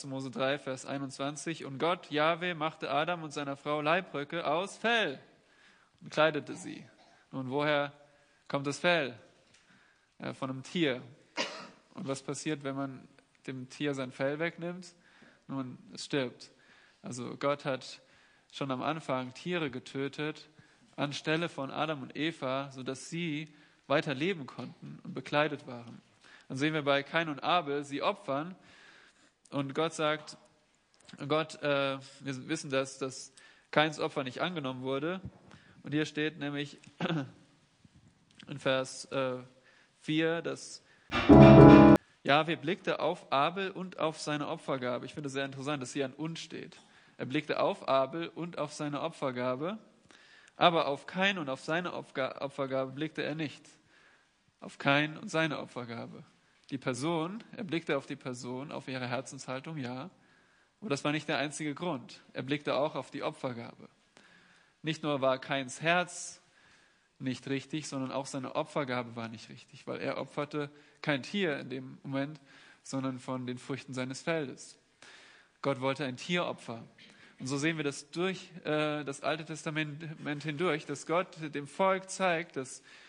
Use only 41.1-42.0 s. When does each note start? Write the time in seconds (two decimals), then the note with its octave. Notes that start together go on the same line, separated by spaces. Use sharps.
41.29 D2 C#3 G#3 C#4 E4
41.57 E3 G#3 D4 A4